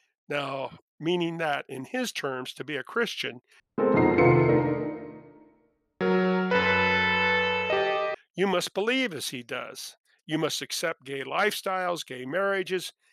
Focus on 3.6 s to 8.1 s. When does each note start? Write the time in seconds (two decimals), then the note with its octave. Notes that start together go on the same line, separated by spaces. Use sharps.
3.78 G#3 C4 A4 A#4
3.94 F2 B2 D#4 A#5 C7
4.18 C3 D#3 F4 A4 B4 C#7
4.48 A3 D4 D#4 A#4
6.01 F#3 A#4
6.51 F#2 A4 B4
7.70 G4 D#5